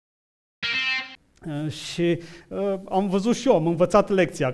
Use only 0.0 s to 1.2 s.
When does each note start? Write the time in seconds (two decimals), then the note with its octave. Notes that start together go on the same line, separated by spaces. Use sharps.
0.64 A#3
0.72 C4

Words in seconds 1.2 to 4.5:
și uh, am văzut și eu, am învățat lecția.